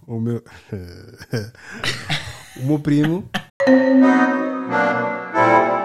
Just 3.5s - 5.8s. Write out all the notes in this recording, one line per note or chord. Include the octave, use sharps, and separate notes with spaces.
C#5
C4 C5
F#3 B3 D#4
B2 F#3 A#3 D4
A#2 G3 C4 E4 A4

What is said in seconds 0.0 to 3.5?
o meu, o meu primo,